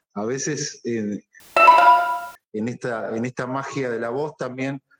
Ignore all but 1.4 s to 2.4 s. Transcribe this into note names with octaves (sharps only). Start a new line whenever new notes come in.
E5
B5
F5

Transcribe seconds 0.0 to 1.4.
A veces en,